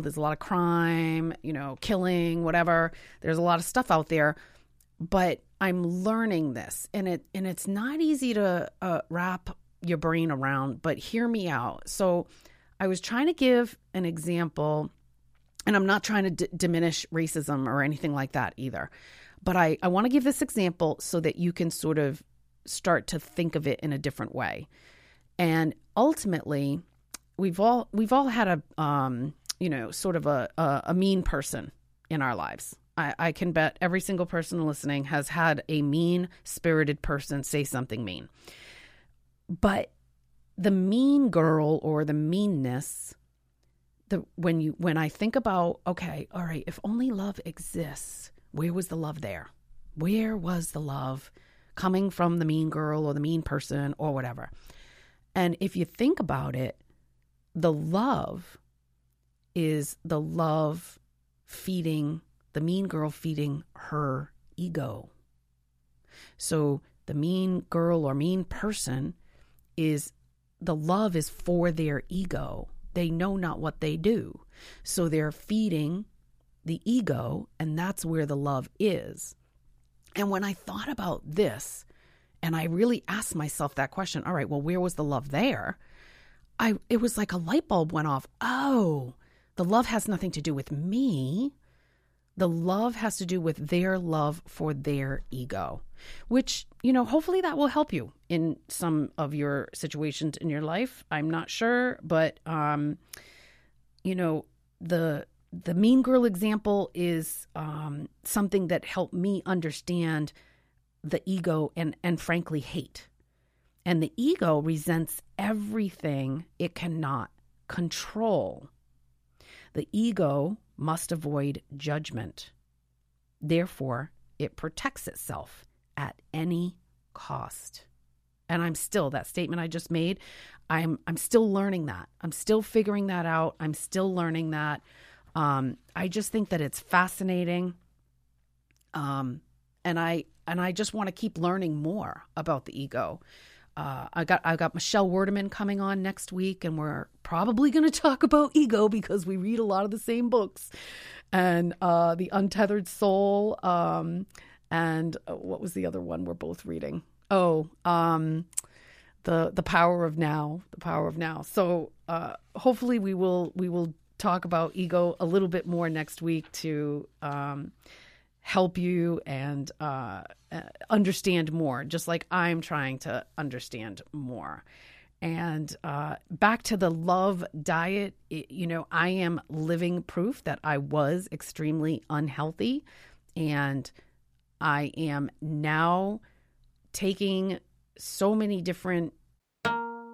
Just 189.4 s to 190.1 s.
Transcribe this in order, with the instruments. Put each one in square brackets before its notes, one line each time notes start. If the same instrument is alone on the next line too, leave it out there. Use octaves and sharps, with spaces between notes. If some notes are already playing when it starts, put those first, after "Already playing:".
[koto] A#3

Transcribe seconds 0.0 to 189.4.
There's a lot of crime, you know, killing, whatever. There's a lot of stuff out there, but I'm learning this, and it and it's not easy to uh, wrap your brain around. But hear me out. So, I was trying to give an example, and I'm not trying to d- diminish racism or anything like that either. But I I want to give this example so that you can sort of start to think of it in a different way. And ultimately, we've all we've all had a um, you know sort of a, a, a mean person in our lives. I, I can bet every single person listening has had a mean spirited person say something mean. But the mean girl or the meanness the when you when I think about okay, all right, if only love exists, where was the love there? Where was the love coming from the mean girl or the mean person or whatever? And if you think about it, the love is the love feeding the mean girl feeding her ego. So the mean girl or mean person is the love is for their ego. They know not what they do. So they're feeding the ego, and that's where the love is. And when I thought about this, and I really asked myself that question, all right, well, where was the love there? I it was like a light bulb went off. Oh, the love has nothing to do with me. The love has to do with their love for their ego, which, you know, hopefully that will help you in some of your situations in your life. I'm not sure, but um you know, the the mean girl example is um, something that helped me understand the ego and and frankly hate. And the ego resents everything it cannot control. The ego must avoid judgment. Therefore, it protects itself at any cost. And I'm still that statement I just made, I'm I'm still learning that. I'm still figuring that out. I'm still learning that. Um, I just think that it's fascinating. Um, and I and I just want to keep learning more about the ego. Uh, I got I got Michelle Werdeman coming on next week, and we're probably going to talk about ego because we read a lot of the same books, and uh, the Untethered Soul, um, and uh, what was the other one we're both reading? Oh, um, the the Power of Now, the Power of Now. So uh, hopefully we will we will talk about ego a little bit more next week to. Um, help you and uh, uh, understand more, just like I'm trying to understand more. And uh, back to the love diet, it, you know, I am living proof that I was extremely unhealthy. And I am now taking so many different